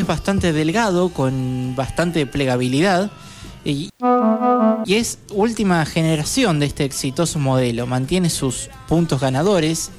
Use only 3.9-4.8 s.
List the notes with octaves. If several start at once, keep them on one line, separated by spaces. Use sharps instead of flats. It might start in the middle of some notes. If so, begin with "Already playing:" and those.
B3
A3
B3
A3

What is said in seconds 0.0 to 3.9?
es bastante delgado, con bastante plegabilidad, y,